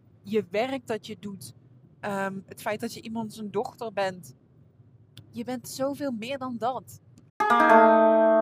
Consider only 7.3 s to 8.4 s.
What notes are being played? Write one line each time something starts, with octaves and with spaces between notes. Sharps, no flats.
G#4
A#3
D#4
A3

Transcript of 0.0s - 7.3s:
je werk dat je doet, um, het feit dat je iemand zijn dochter bent. Je bent zoveel meer dan dat.